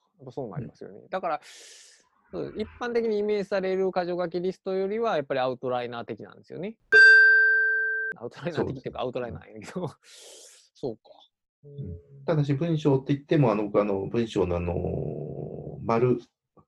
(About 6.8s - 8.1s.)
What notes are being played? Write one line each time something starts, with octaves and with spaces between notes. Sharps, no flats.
A4 G6